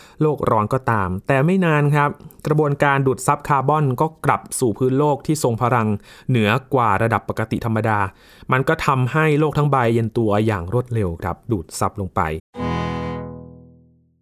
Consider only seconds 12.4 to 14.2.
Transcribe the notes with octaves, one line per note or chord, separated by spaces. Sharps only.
E2 B2 G#3 B3